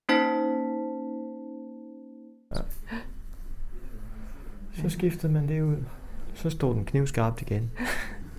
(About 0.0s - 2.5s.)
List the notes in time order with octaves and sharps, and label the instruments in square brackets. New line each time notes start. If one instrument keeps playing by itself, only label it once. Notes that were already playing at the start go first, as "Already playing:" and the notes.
[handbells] A#3 C#4 D#4 C5 A5 B6